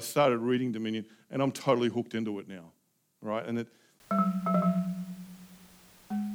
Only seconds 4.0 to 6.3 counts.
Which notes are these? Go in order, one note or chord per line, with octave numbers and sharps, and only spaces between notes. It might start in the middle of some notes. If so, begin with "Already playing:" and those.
G3
F#3
F#3
F3
F#3
G#3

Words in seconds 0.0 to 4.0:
I started reading Dominion, and I'm totally hooked into it now, right? And it